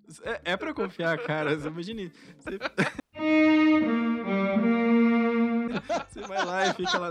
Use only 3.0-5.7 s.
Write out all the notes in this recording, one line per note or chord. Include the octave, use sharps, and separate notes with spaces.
D#4
A#3
G3
A#3